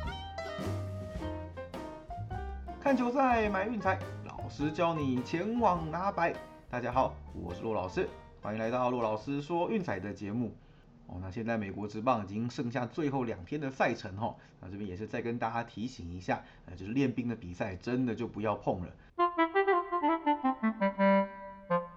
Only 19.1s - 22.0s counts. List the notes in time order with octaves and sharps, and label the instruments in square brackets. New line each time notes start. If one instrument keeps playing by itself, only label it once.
[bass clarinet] F4
E4
G4
G4
F4
F4
D4
E4
D4
C4
A3
G3
G3
F3